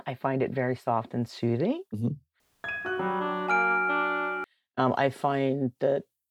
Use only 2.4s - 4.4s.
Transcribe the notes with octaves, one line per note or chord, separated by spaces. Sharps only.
G#6 D#7
F#4 F#6
F#3 G3
D4
A#3 G#5 F6 D7
D4